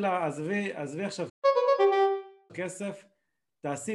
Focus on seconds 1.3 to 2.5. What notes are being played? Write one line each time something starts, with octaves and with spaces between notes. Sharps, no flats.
C#5
B4
C#5
G4
G4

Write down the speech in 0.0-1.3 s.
לה עזבי, עזבי עכשיו